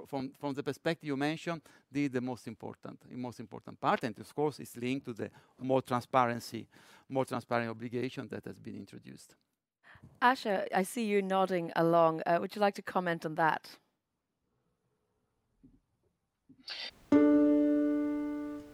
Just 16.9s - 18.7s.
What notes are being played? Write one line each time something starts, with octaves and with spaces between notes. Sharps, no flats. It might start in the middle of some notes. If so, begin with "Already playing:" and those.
D4 A4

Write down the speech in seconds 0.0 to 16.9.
from from the perspective you mentioned the the most important the most important part and of course it's linked to the more transparency more transparent obligation that has been introduced. Asha I see you nodding along. Uh, would you like to comment on that